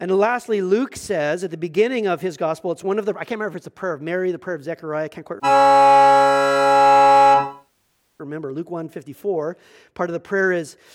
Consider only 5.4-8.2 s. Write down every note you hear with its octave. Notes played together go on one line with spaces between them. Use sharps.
C#3 C#4 G#5 B5 E6